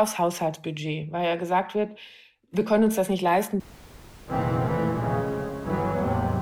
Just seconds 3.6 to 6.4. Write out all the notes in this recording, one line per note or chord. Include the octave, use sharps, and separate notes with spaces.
F#1 B2 D#3 E3 C4
F1 A#2 E3 A3
F2 C#3 G#3
G1 E3 F#3 B3
D#2 G#2 C3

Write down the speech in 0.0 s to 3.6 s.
aufs Haushaltsbudget, weil ja gesagt wird, wir können uns das nicht leisten,